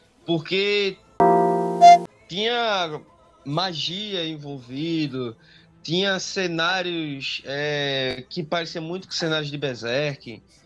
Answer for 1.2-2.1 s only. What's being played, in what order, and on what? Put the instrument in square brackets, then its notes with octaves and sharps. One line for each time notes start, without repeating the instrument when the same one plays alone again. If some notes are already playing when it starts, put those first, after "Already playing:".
Already playing: [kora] F3 A#3 E4 G4
[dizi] F5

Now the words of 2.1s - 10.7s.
tinha magia envolvido, tinha cenários é, que pareciam muito com cenários de Berserk